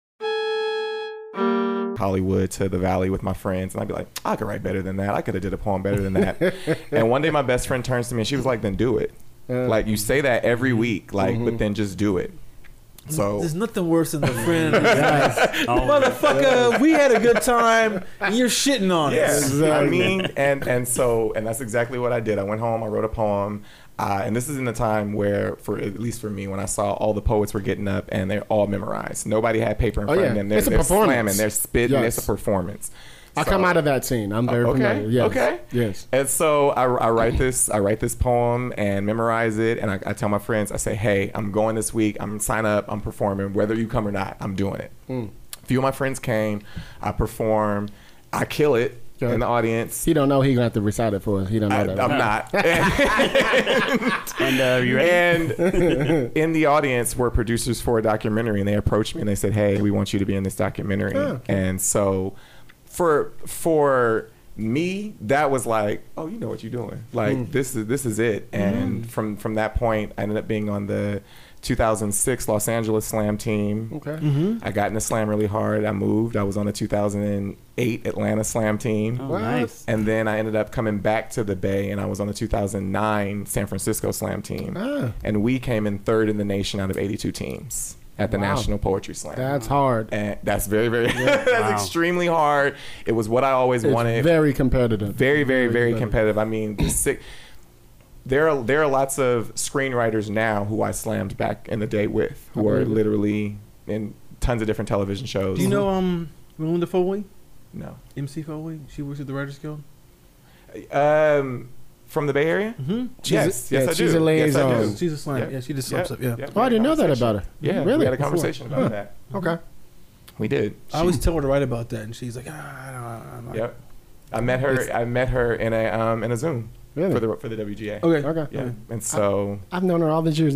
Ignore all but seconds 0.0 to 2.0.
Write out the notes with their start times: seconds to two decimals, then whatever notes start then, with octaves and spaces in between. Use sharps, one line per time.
0.21 A4 G#5
1.34 G3 A#3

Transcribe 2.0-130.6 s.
Hollywood to the Valley with my friends, and I'd be like, I could write better than that. I could have did a poem better than that. and one day my best friend turns to me and she was like, Then do it. Uh, Like you say that every week, like, Mhm. but then just do it. So There's nothing worse than the friend. who's like, Oh, Motherfucker, we had a good time. And you're shitting on Yeah, us. Exactly. I mean, and and so and that's exactly what I did. I went home, I wrote a poem, uh, and this is in the time where, for at least for me, when I saw all the poets were getting up and they're all memorized. Nobody had paper in Oh, front yeah. of them. They're, It's a they're performance. slamming, they're spitting. Yes. It's a performance. I So- come out of that scene. I'm very Okay, familiar. Yes. okay. Yes. And so I, I write this, I write this poem and memorize it, and I, I tell my friends, I say, "Hey, I'm going this week. I'm sign up. I'm performing, whether you come or not. I'm doing it." Mm. A few of my friends came. I perform. I kill it. In the audience. He don't know he gonna have to recite it for us. He don't know I, that. I'm not. and uh, you ready? and in the audience were producers for a documentary, and they approached me and they said, "Hey, we want you to be in this documentary." Oh, okay. And so, for for me, that was like, "Oh, you know what you're doing. Like Mm. this is this is it." And from from that point, I ended up being on the 2006 Los Angeles Slam team. Okay. Mm-hmm. I got in into slam really hard. I moved. I was on the 2008 Atlanta Slam team. oh, nice. And then I ended up coming back to the Bay, and I was on the 2009 San Francisco Slam team. Ah, And we came in third in the nation out of 82 teams at the Wow. National Poetry Slam. that's hard. and that's very, very, that's Wow. extremely hard. It was what I always It's wanted. very competitive. very, very, very competitive. competitive. I mean, the sick. There are there are lots of screenwriters now who I slammed back in the day with, who are literally in tons of different television shows. Do you know um Melinda Foley? No. MC Foley? She works at the Writers Guild. Um, from the Bay Area. Mm-hmm. She's yes, a- yes, yeah, I she's do. a Yes, I do. She's a slam. Yep. Yeah, she did some Yep. stuff. Yeah. Yep. Oh, I didn't know that about her. Yeah, Really? we had a Before. conversation about Huh. that. Okay. We did. I always tell her to write about that, and she's like, ah, I don't, I'm not. Yep. I met her. I met her in a um in a Zoom Really? for the for the WGA. Okay. Okay. Yeah, and so I've known her all these years.